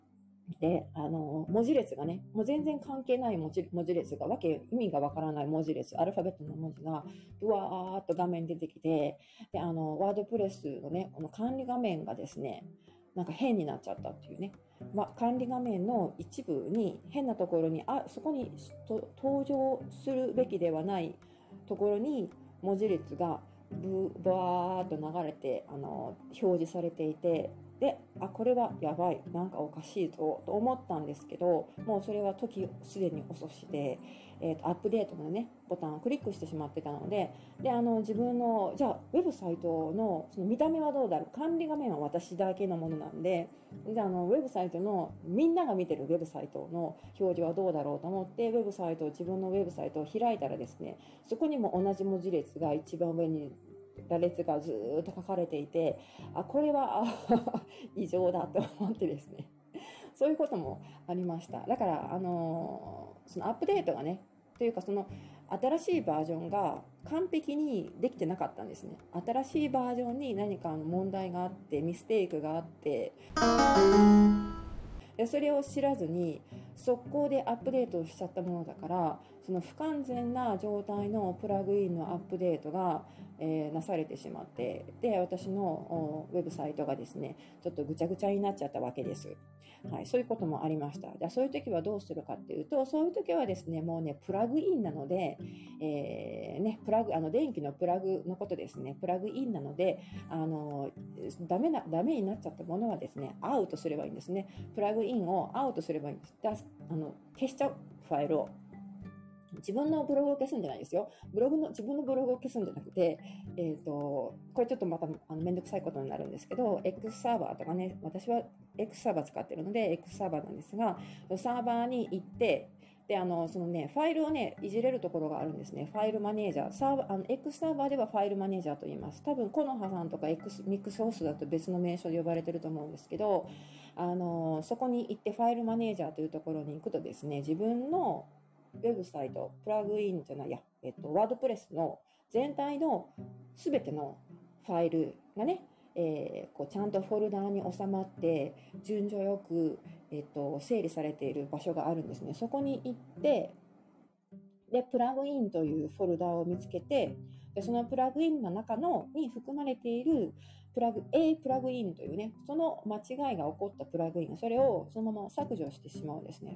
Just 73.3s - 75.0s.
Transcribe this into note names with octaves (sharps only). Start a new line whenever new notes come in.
D#4
A#3 E4
C#4 D#4
G3 E4
G#3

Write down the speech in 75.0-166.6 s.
でそれを知らずに速攻でアップデートしちゃったものだからその不完全な状態のプラグインのアップデートが、えー、なされてしまってで私のウェブサイトがですねちょっとぐちゃぐちゃになっちゃったわけです、はい、そういうこともありました。じゃそういう時はどうするかっていうとそういう時はですねもうねプラグインなので、えー、ね、プラグあの電気のプラグのことですね。プラグインなのであのダメなダメになっちゃったものはですねアウトすればいいんですね。プラグインをアウトすればいいんです。あの消しちゃうファイルを。自分のブログを消すんじゃないですよ。ブログの、自分のブログを消すんじゃなくて、えっ、ー、と、これちょっとまた、あの、めんどくさいことになるんですけど、X サーバーとかね、私は X サーバー使ってるので、X サーバーなんですが、サーバーに行って、で、あの、そのね、ファイルをね、いじれるところがあるんですね。ファイルマネージャー。サーバー、あの、X サーバーではファイルマネージャーと言います。多分、コノハさんとか X、ミックスホースだと別の名称で呼ばれてると思うんですけど、あの、そこに行ってファイルマネージャーというところに行くとですね、自分のウェブサイト、プラグインじゃないや、えっと、ワードプレスの全体の全てのファイルがね、えー、こうちゃんとフォルダーに収まって順序よく、えっと、整理されている場所があるんですね。そこに行ってで、プラグインというフォルダを見つけて、でそのプラグインの中のに含まれている プラグ A プラグインというね、その間違いが起こったプラグイン、それをそのまま削除してしまうんですね。